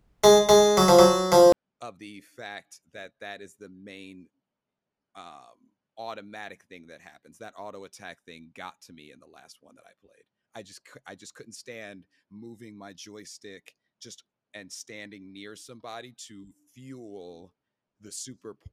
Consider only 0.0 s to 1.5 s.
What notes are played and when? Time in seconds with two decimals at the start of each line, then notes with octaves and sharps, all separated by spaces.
0.24 G#3
0.49 G#3
0.77 F#3
0.88 F3
0.99 F#3
1.32 F3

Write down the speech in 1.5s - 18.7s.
of the fact that that is the main um, automatic thing that happens. That auto attack thing got to me in the last one that I played. I just I just couldn't stand moving my joystick just and standing near somebody to fuel the super